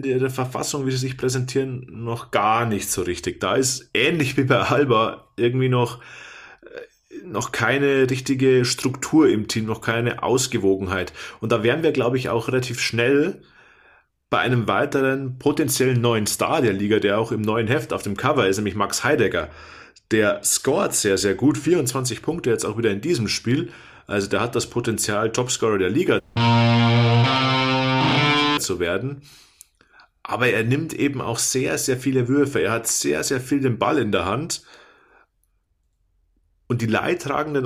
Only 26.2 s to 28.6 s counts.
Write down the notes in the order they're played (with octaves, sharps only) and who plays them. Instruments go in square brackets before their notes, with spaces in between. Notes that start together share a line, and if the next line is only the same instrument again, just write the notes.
[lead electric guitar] A#2
C3
D#3
D3